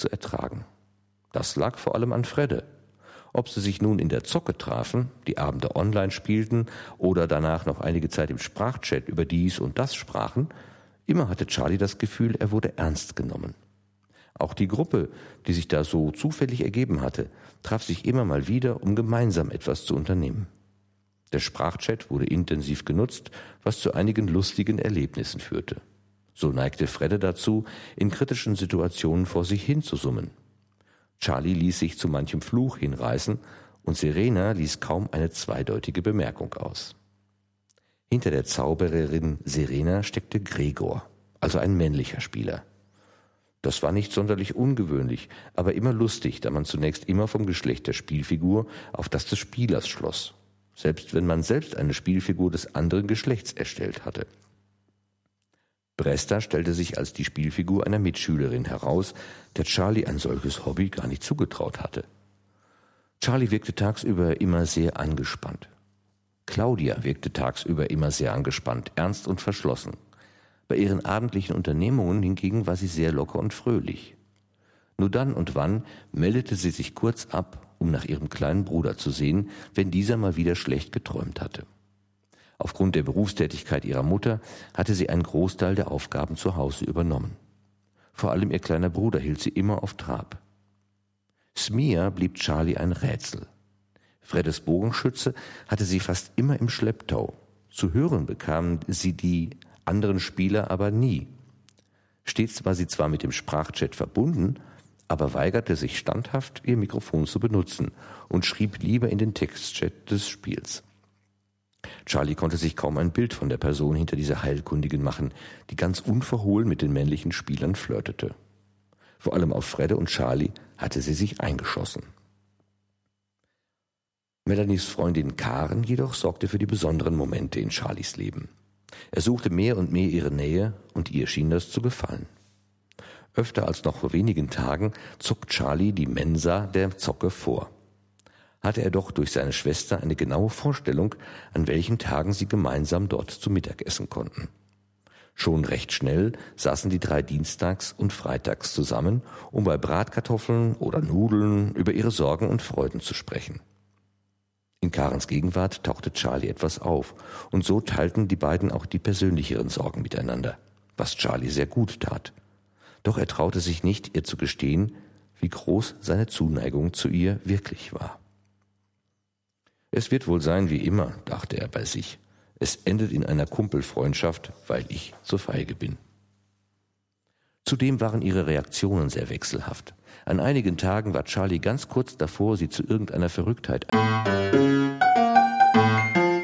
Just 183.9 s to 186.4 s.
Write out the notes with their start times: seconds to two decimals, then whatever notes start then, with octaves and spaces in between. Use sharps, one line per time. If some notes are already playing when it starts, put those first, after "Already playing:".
183.92 A2
184.25 G2
184.53 C#3
185.01 F#5
185.15 A#3
185.35 G5
185.60 G5
185.74 A2
185.97 C7
186.15 F3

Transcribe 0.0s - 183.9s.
zu ertragen. Das lag vor allem an Fredde. Ob sie sich nun in der Zocke trafen, die Abende online spielten oder danach noch einige Zeit im Sprachchat über dies und das sprachen, immer hatte Charlie das Gefühl, er wurde ernst genommen. Auch die Gruppe, die sich da so zufällig ergeben hatte, traf sich immer mal wieder, um gemeinsam etwas zu unternehmen. Der Sprachchat wurde intensiv genutzt, was zu einigen lustigen Erlebnissen führte. So neigte Fredde dazu, in kritischen Situationen vor sich hinzusummen. Charlie ließ sich zu manchem Fluch hinreißen und Serena ließ kaum eine zweideutige Bemerkung aus. Hinter der Zaubererin Serena steckte Gregor, also ein männlicher Spieler. Das war nicht sonderlich ungewöhnlich, aber immer lustig, da man zunächst immer vom Geschlecht der Spielfigur auf das des Spielers schloss, selbst wenn man selbst eine Spielfigur des anderen Geschlechts erstellt hatte. Bresta stellte sich als die Spielfigur einer Mitschülerin heraus, der Charlie ein solches Hobby gar nicht zugetraut hatte. Charlie wirkte tagsüber immer sehr angespannt. Claudia wirkte tagsüber immer sehr angespannt, ernst und verschlossen. Bei ihren abendlichen Unternehmungen hingegen war sie sehr locker und fröhlich. Nur dann und wann meldete sie sich kurz ab, um nach ihrem kleinen Bruder zu sehen, wenn dieser mal wieder schlecht geträumt hatte. Aufgrund der Berufstätigkeit ihrer Mutter hatte sie einen Großteil der Aufgaben zu Hause übernommen. Vor allem ihr kleiner Bruder hielt sie immer auf Trab. Smia blieb Charlie ein Rätsel. Freddes Bogenschütze hatte sie fast immer im Schlepptau. Zu hören bekamen sie die anderen Spieler aber nie. Stets war sie zwar mit dem Sprachchat verbunden, aber weigerte sich standhaft, ihr Mikrofon zu benutzen und schrieb lieber in den Textchat des Spiels. Charlie konnte sich kaum ein Bild von der Person hinter dieser Heilkundigen machen, die ganz unverhohlen mit den männlichen Spielern flirtete. Vor allem auf Fredde und Charlie hatte sie sich eingeschossen. Melanies Freundin Karen jedoch sorgte für die besonderen Momente in Charlies Leben. Er suchte mehr und mehr ihre Nähe und ihr schien das zu gefallen. Öfter als noch vor wenigen Tagen zog Charlie die Mensa der Zocke vor hatte er doch durch seine Schwester eine genaue Vorstellung, an welchen Tagen sie gemeinsam dort zu Mittag essen konnten. Schon recht schnell saßen die drei dienstags und freitags zusammen, um bei Bratkartoffeln oder Nudeln über ihre Sorgen und Freuden zu sprechen. In Karens Gegenwart tauchte Charlie etwas auf, und so teilten die beiden auch die persönlicheren Sorgen miteinander, was Charlie sehr gut tat. Doch er traute sich nicht, ihr zu gestehen, wie groß seine Zuneigung zu ihr wirklich war. Es wird wohl sein wie immer, dachte er bei sich. Es endet in einer Kumpelfreundschaft, weil ich zu feige bin. Zudem waren ihre Reaktionen sehr wechselhaft. An einigen Tagen war Charlie ganz kurz davor, sie zu irgendeiner Verrücktheit